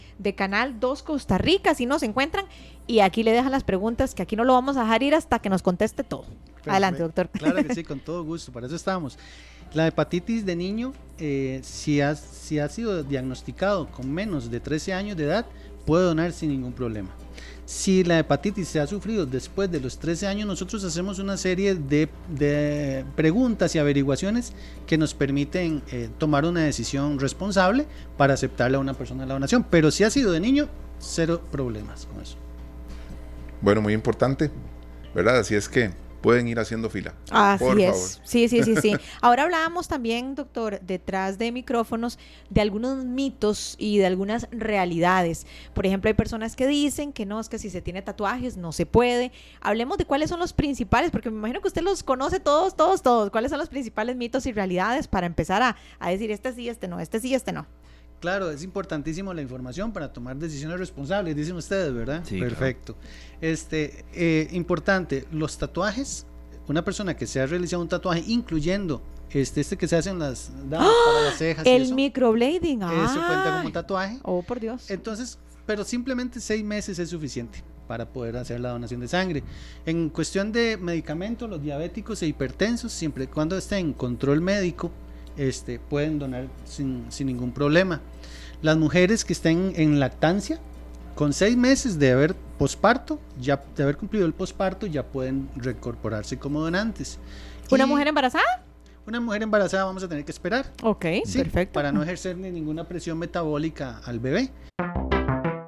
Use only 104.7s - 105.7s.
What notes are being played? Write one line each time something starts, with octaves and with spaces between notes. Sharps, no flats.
F3
C2
C2 E4 G4
C3
E3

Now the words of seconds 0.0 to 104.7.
de Canal 2 Costa Rica, si nos encuentran, y aquí le dejan las preguntas, que aquí no lo vamos a dejar ir hasta que nos conteste todo. Adelante, doctor. Claro que sí, con todo gusto, para eso estamos. La hepatitis de niño, eh, si, ha, si ha sido diagnosticado con menos de 13 años de edad, puede donar sin ningún problema. Si la hepatitis se ha sufrido después de los 13 años, nosotros hacemos una serie de, preguntas y averiguaciones que nos permiten eh, tomar una decisión responsable para aceptarle a una persona la donación. Pero si ha sido de niño, cero problemas con eso. Bueno, muy importante, ¿verdad? Así es que pueden ir haciendo fila. Así es. Sí, sí, sí, sí. Ahora hablábamos también, doctor, detrás de micrófonos, de algunos mitos y de algunas realidades. Por ejemplo, hay personas que dicen que no, es que si se tiene tatuajes no se puede. Hablemos de cuáles son los principales, porque me imagino que usted los conoce todos, todos, todos. ¿Cuáles son los principales mitos y realidades para empezar a, a decir este sí, este no, este sí, este no? Claro, es importantísimo la información para tomar decisiones responsables, dicen ustedes, ¿verdad? Sí, Perfecto. Este, eh, importante, los tatuajes, una persona que se ha realizado un tatuaje, incluyendo este, este que se hacen las para las cejas. El microblading, ah. Eso cuenta como tatuaje. Oh, por Dios. Entonces, pero simplemente seis meses es suficiente para poder hacer la donación de sangre. En cuestión de medicamentos, los diabéticos e hipertensos, siempre y cuando estén en control médico, este, pueden donar sin, ningún problema. Las mujeres que estén en lactancia, con seis meses de haber posparto, ya de haber cumplido el posparto, ya pueden reincorporarse como donantes. ¿Una mujer embarazada? Una mujer embarazada vamos a tener que esperar. Ok, perfecto. Para no ejercer ni ninguna presión metabólica al bebé.